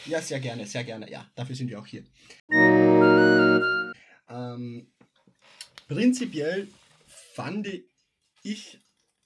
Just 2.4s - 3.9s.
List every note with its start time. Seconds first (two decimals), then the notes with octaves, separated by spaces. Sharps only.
2.51 A#2 F#3 A#3 D#4 A#6
3.01 F6
3.18 F#6
3.39 F6
3.61 F6